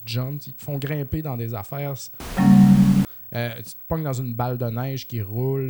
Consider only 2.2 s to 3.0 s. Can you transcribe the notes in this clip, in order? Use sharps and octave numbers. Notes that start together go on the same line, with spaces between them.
C#3 F#3 G3 A#3 C#4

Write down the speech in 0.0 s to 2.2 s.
Tu jumps, ils te font grimper dans des affaires.